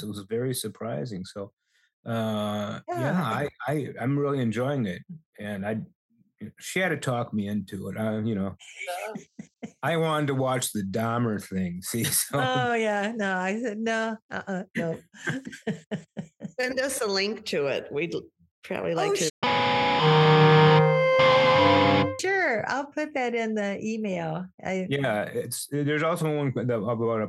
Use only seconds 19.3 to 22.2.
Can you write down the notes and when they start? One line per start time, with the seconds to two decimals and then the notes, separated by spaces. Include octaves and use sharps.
19.44 B3 C#4
19.99 D3 D#3 F#3
20.71 C5
21.19 D#2 C3
21.54 G2 C#3 G3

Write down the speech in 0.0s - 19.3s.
It was very surprising. So, uh, yeah, Yeah. I, I, I'm really enjoying it. And I, she had to talk me into it. I, you know, I wanted to watch the Dahmer thing. See, so oh yeah no i said no uh-uh no Send us a link to it. We'd probably like oh to.